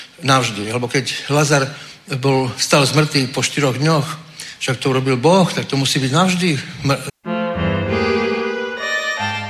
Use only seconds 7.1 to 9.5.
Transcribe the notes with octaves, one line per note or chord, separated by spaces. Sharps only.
F3 A3
E2 G2 E3 C5
A3 A#3 G4 G#4 B4
B4
D5 D#5 A#6
G#2 F5 G5 A5